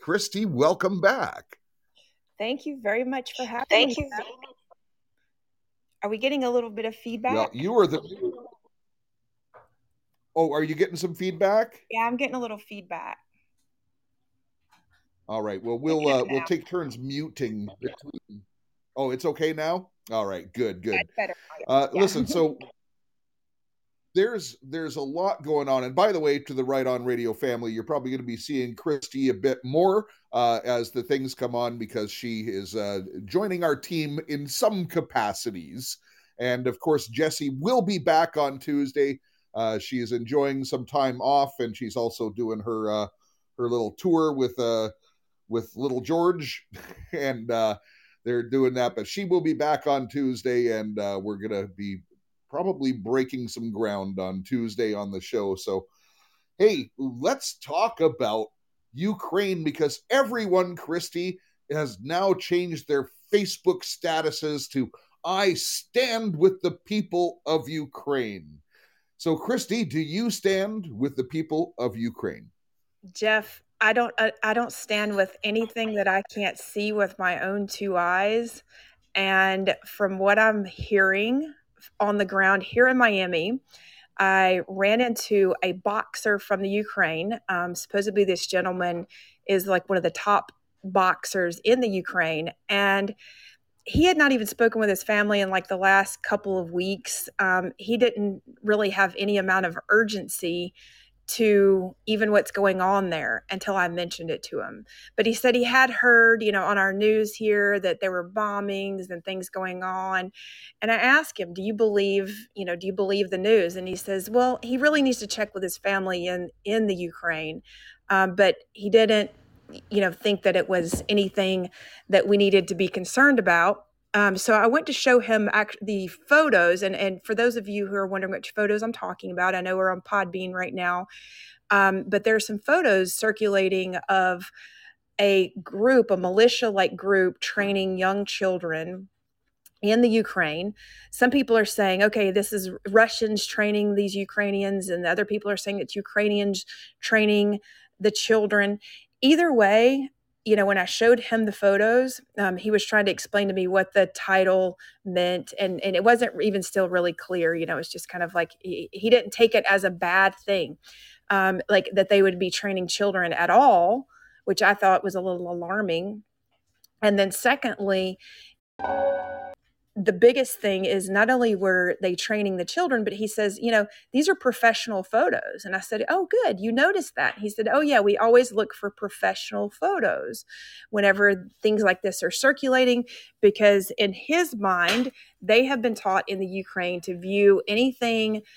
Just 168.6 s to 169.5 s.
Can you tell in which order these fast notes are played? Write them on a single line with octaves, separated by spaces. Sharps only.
G5 F#5 C#5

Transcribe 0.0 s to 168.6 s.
Christy, welcome back. Thank you very much for having Thank me. you. Are we getting a little bit of feedback? Well, you are the. Oh, are you getting some feedback? yeah, I'm getting a little feedback. All right. Well, we'll uh, we'll take turns muting between. Oh, it's okay now. All right. Good. Good. Uh, Listen, so there's there's a lot going on, and by the way, to the Right On Radio family, you're probably going to be seeing Christy a bit more uh, as the things come on because she is uh, joining our team in some capacities, and of course, Jesse will be back on Tuesday. Uh, she is enjoying some time off, and she's also doing her uh, her little tour with uh, with little George, and uh, they're doing that. But she will be back on Tuesday, and uh, we're gonna be probably breaking some ground on Tuesday on the show. So, hey, let's talk about Ukraine because everyone, Christy, has now changed their Facebook statuses to I stand with the people of Ukraine. So, Christy, do you stand with the people of Ukraine? Jeff, I don't I, I don't stand with anything that I can't see with my own two eyes. And from what I'm hearing on the ground here in Miami, I ran into a boxer from the Ukraine. Um, supposedly, this gentleman is like one of the top boxers in the Ukraine. And he had not even spoken with his family in like the last couple of weeks. Um, he didn't really have any amount of urgency to even what's going on there until I mentioned it to him. But he said he had heard, you know, on our news here that there were bombings and things going on. And I asked him, "Do you believe, you know, do you believe the news?" And he says, "Well, he really needs to check with his family in in the Ukraine." Um, but he didn't you know think that it was anything that we needed to be concerned about um, so I went to show him act- the photos, and and for those of you who are wondering which photos I'm talking about, I know we're on Podbean right now, um, but there are some photos circulating of a group, a militia-like group, training young children in the Ukraine. Some people are saying, okay, this is Russians training these Ukrainians, and other people are saying it's Ukrainians training the children. Either way, you know, when I showed him the photos, um, he was trying to explain to me what the title meant, and and it wasn't even still really clear. You know, it's just kind of like he, he didn't take it as a bad thing, um, like that they would be training children at all, which I thought was a little alarming. And then secondly,